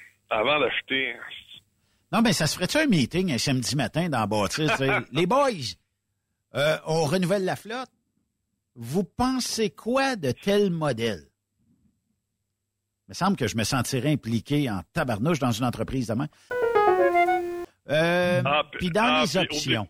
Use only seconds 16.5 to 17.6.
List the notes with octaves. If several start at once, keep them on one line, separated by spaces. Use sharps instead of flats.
B4
A#4
G#4
F#4
F4 C#5
F5
F#5